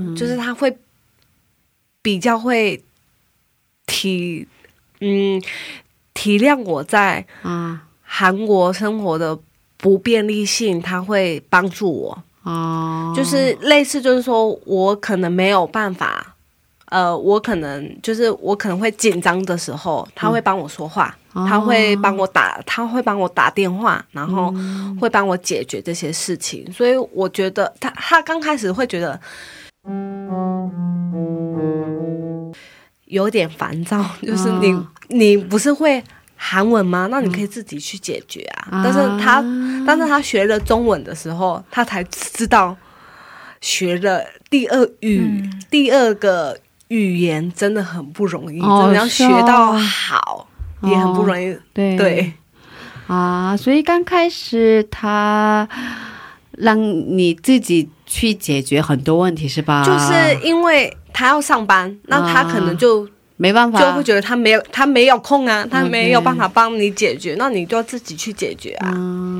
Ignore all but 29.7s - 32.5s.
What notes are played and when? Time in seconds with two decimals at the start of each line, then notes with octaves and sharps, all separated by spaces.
29.86 G3
30.28 F#3
30.69 F3
31.12 E3
31.54 D#3
31.95 E3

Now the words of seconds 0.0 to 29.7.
就是他会比较会体嗯体谅我在啊。韩国生活的不便利性，他会帮助我。哦，就是类似，就是说我可能没有办法，呃，我可能就是我可能会紧张的时候，他会帮我说话，他会帮我打，他会帮我打电话，然后会帮我解决这些事情。所以我觉得他他刚开始会觉得